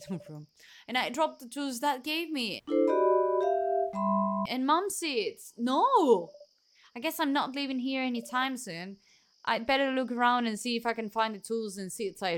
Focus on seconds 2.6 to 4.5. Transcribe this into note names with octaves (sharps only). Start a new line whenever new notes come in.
D4 E4 A4 C5
F#4 G4 D5 D#5 B5
G4 E5 F5
G3 E5 B5 C6